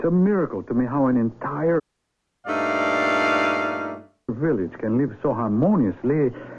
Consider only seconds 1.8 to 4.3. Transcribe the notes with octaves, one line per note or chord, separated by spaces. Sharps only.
G2 A#2 A3 D#4 D5 F5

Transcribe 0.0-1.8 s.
a miracle to me how an entire